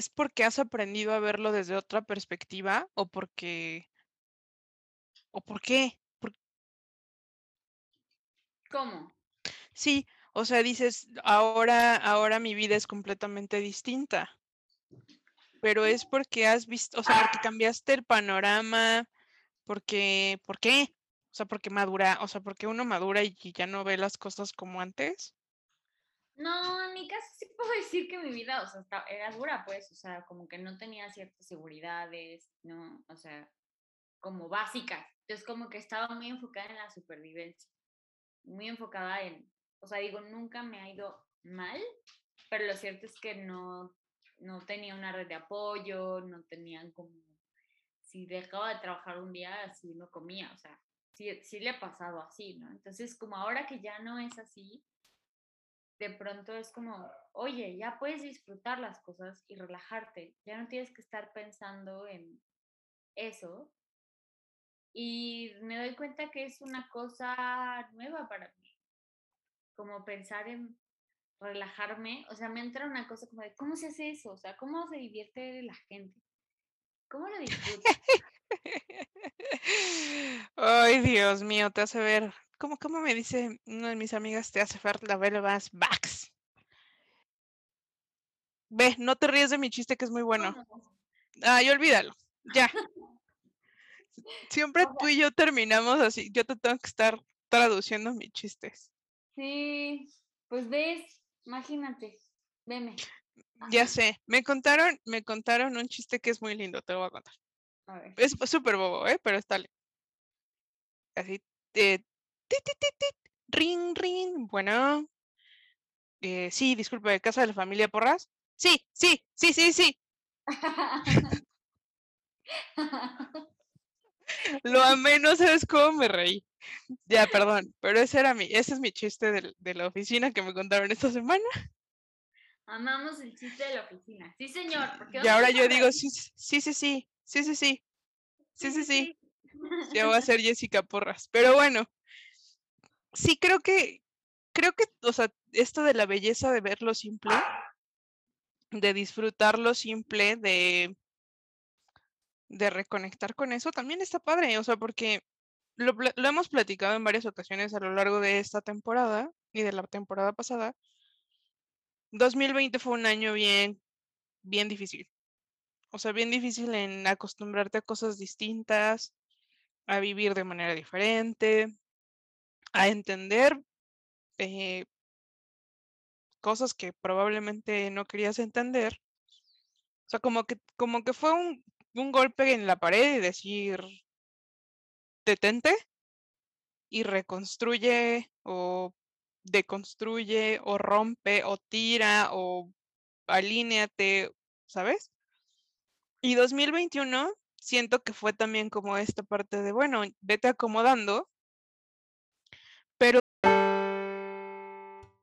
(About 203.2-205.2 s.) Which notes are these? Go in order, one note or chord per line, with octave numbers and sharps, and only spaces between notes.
G3 A4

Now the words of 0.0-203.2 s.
¿es porque has aprendido a verlo desde otra perspectiva o porque... ¿O por qué? Por- ¿Cómo? Sí, o sea, dices, ahora, ahora mi vida es completamente distinta. Pero es porque has visto, o sea, porque cambiaste el panorama, porque, ¿por qué? Sea, porque madura, o sea, porque uno madura y ya no ve las cosas como antes. No, en mi caso sí puedo decir que mi vida, o sea, era dura, pues, o sea, como que no tenía ciertas seguridades, ¿no? O sea, como básicas. Entonces, como que estaba muy enfocada en la supervivencia, muy enfocada en, o sea, digo, nunca me ha ido mal, pero lo cierto es que no, no tenía una red de apoyo, no tenían como, si dejaba de trabajar un día, así no comía, o sea, sí, sí le ha pasado así, ¿no? Entonces, como ahora que ya no es así, de pronto es como, oye, ya puedes disfrutar las cosas y relajarte, ya no tienes que estar pensando en eso. Y me doy cuenta que es una cosa nueva para mí, como pensar en relajarme, o sea, me entra una cosa como de, ¿cómo se hace eso? O sea, ¿cómo se divierte la gente? ¿Cómo lo disfruta? Ay, Dios mío, te hace ver, ¿cómo, cómo me dice una de mis amigas? Te hace ver ver más backs. Ve, no te ríes de mi chiste que es muy bueno. Ay, olvídalo, ya. Siempre tú y yo terminamos así, yo te tengo que estar traduciendo mis chistes. Sí, pues ves, imagínate, veme. Ya sé, me contaron, me contaron un chiste que es muy lindo, te lo voy a contar. Es súper bobo, ¿eh? Pero está Así, eh, ring, ring, bueno. Eh, sí, disculpe, ¿casa de la familia Porras? Sí, sí, sí, sí, sí. Lo amé, no sabes cómo me reí. Ya, perdón, pero ese era mi, ese es mi chiste de, de la oficina que me contaron esta semana. Amamos el chiste de la oficina. Sí, señor. y ahora yo digo, sí, sí, sí, sí, sí, sí, sí, sí, sí. Ya voy a ser Jessica Porras. Pero bueno, sí creo que, creo que, o sea, esto de la belleza de ver lo simple, de disfrutar lo simple, de, de reconectar con eso, también está padre, o sea, porque lo, lo hemos platicado en varias ocasiones a lo largo de esta temporada y de la temporada pasada 2020 fue un año bien, bien difícil. O sea, bien difícil en acostumbrarte a cosas distintas, a vivir de manera diferente, a entender eh, cosas que probablemente no querías entender. O sea, como que, como que fue un, un golpe en la pared y decir, detente y reconstruye o deconstruye o rompe o tira o alíneate, ¿sabes? Y 2021 siento que fue también como esta parte de, bueno, vete acomodando, pero